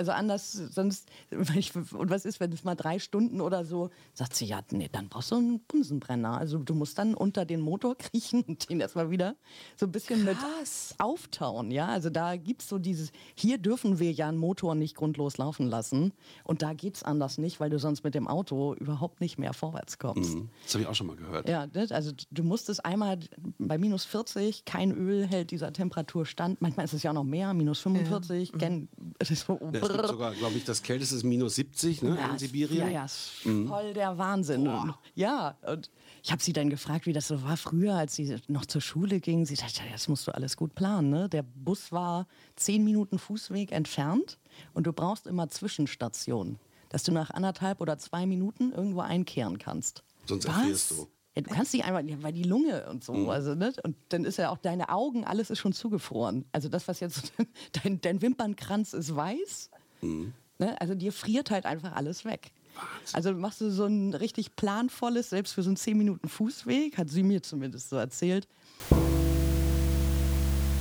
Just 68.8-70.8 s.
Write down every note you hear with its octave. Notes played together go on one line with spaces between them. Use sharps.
C#2 E3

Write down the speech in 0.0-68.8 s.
Also anders, sonst, ich, und was ist, wenn es mal drei Stunden oder so, sagt sie, ja, nee, dann brauchst du einen Bunsenbrenner. Also du musst dann unter den Motor kriechen und den erstmal wieder so ein bisschen Krass. mit auftauen, ja. Also da gibt's so dieses, hier dürfen wir ja einen Motor nicht grundlos laufen lassen und da geht's anders nicht, weil du sonst mit dem Auto überhaupt nicht mehr vorwärts kommst. Mhm. Das habe ich auch schon mal gehört. Ja, ne? also du musst es einmal bei minus 40, kein Öl hält dieser Temperaturstand. Manchmal ist es ja auch noch mehr, minus 45. Ken- es ist so, Ja, Es gibt sogar, glaube ich, das kälteste ist minus 70 ne, Ja, in Sibirien. Ja, ja, ist voll der Wahnsinn. Und, ja, und ich habe sie dann gefragt, wie das so war früher, als sie noch zur Schule ging. Sie sagte, ja, das musst du alles gut planen. Ne? Der Bus war zehn Minuten Fußweg entfernt und du brauchst immer Zwischenstationen, dass du nach anderthalb oder zwei Minuten irgendwo einkehren kannst. Sonst Was? erfrierst du. Ja, du kannst nicht einmal, ja, weil die Lunge und so, Mhm. also, ne? Und dann ist ja auch deine Augen, alles ist schon zugefroren. Also das, was jetzt, dein, dein Wimpernkranz ist weiß. Mhm. Ne? Also dir friert halt einfach alles weg. Also machst du so ein richtig planvolles, selbst für so einen 10 Minuten Fußweg, hat sie mir zumindest so erzählt,